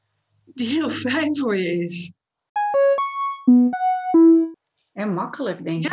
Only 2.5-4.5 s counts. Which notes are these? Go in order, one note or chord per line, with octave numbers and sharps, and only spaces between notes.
G#5
C#5
C#6
B3
F#5
E4